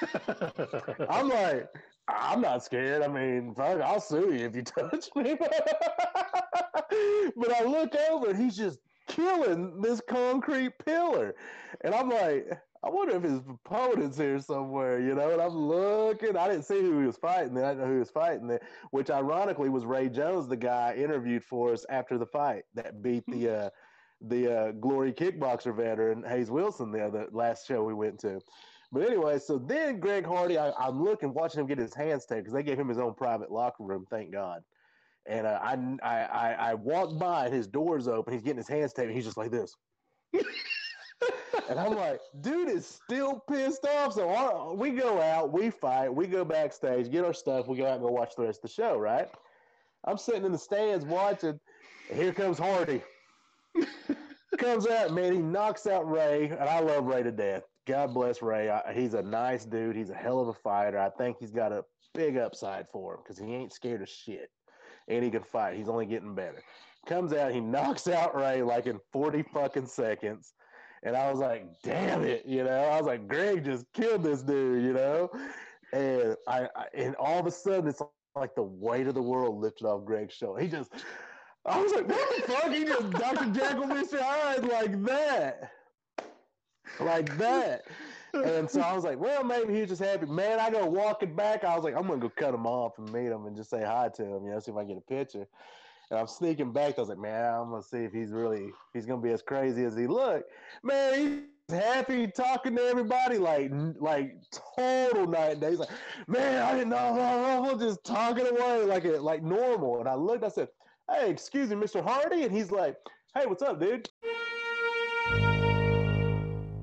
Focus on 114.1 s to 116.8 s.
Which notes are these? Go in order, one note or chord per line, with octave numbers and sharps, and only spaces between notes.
A#4
G#1